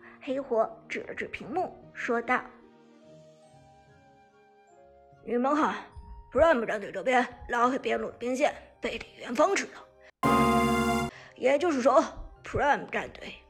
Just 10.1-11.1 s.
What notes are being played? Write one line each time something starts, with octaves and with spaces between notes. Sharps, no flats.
D2 C#3 A#3 F5 C6 D#6